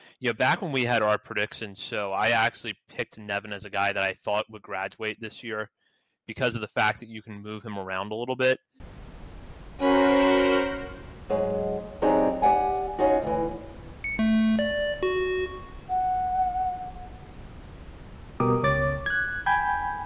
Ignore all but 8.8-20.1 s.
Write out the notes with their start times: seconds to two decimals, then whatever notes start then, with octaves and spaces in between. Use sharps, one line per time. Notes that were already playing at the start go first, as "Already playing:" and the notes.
9.79 C#4 F#4 A#4 C5 B5
11.29 G#2 F#3 G#3
12.02 F#3 C4 D4 D#4 G4 G#4
12.42 G4 G#4 D5 F#5 G#5
12.99 C#4 D#4 F4 F#4
13.22 D2 E3
14.04 C#7
14.19 A3
14.59 D5
15.03 F#4
15.89 F#5
18.40 B2 G3 G4 A#4 D6 D#6
18.63 C#2 C#5 D6 A6
19.06 F#6 G#6
19.46 G5 G#5 B5 G6 G#6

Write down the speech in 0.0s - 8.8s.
You know, back when we had our predictions, so I actually picked Nevin as a guy that I thought would graduate this year because of the fact that you can move him around a little bit.